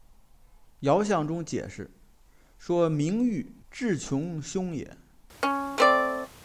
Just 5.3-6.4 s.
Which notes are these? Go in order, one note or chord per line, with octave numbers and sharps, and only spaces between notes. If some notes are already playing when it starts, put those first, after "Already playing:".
C#4
A3 C4 D5